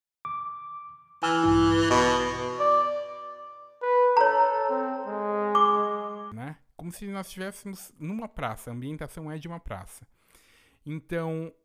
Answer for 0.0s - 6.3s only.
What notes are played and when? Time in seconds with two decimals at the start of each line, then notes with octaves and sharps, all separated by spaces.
0.25 D6
1.23 E3 G#5 E6 F6
1.44 A#1 G2 E4
1.90 B2 D#5
2.60 D5
3.82 B4
4.17 A4 C#5 A#5
4.70 C4
5.06 G#3
5.55 D6